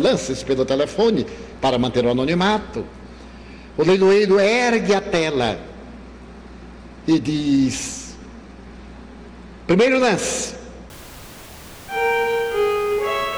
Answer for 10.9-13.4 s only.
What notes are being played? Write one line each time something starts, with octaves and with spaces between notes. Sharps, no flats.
A#4 G5
G#4
C#5 E5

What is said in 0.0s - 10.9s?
lances pelo telefone para manter o anonimato. O leiloeiro ergue a tela e diz: Primeiro lance,